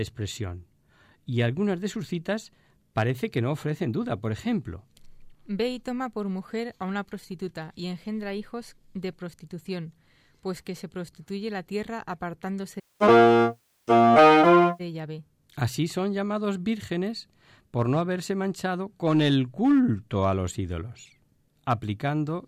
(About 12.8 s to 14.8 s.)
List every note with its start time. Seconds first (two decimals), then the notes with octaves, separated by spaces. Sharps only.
13.02 G#3
13.07 A#2 A#3
13.89 A#2 A#3
14.16 D#3 D#4
14.43 F3 F4